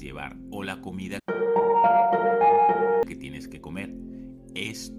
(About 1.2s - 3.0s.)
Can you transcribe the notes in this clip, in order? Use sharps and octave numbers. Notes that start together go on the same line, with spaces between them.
A#4
A#5
F5
A#4
G#5
A#4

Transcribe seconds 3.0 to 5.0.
que tienes que comer. Es